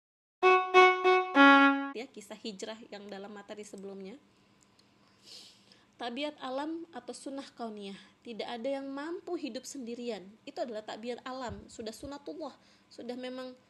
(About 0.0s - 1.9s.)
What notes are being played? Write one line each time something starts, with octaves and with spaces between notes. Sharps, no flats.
F#4
F#4
F#4
C#4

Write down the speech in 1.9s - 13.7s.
ya kisah hijrah yang dalam materi sebelumnya tabiat alam atau sunnah kauniyah tidak ada yang mampu hidup sendirian itu adalah tabiat alam sudah sunatullah sudah memang